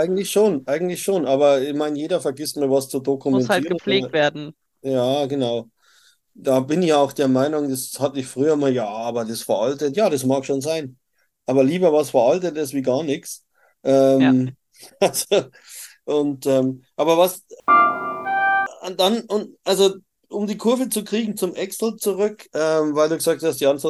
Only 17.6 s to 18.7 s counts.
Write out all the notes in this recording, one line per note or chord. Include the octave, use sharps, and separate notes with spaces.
F5 D6
G5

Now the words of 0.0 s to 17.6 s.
eigentlich schon, eigentlich schon. Aber ich meine, jeder vergisst mal was zu Muss halt dokumentieren. gepflegt werden. Ja, genau. Da bin ich ja auch der Meinung, das hatte ich früher mal, ja, aber das veraltet. Ja, das mag schon sein. Aber lieber was Veraltetes wie gar nichts. Ja. Ähm, also, und, ähm, aber was